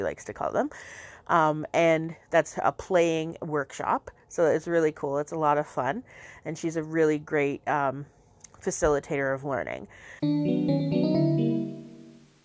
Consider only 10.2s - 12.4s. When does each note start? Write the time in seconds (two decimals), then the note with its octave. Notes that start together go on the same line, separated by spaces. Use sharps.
10.22 D#3 D4
10.45 F#3 B3
10.68 D#3 C#4
10.80 C#4
10.92 F#3 B3 D4
11.03 D#4
11.14 D3 E4
11.38 G3 A#3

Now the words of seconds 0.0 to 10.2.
likes to call them. Um, and that's a playing workshop. So it's really cool. It's a lot of fun. And she's a really great um, facilitator of learning.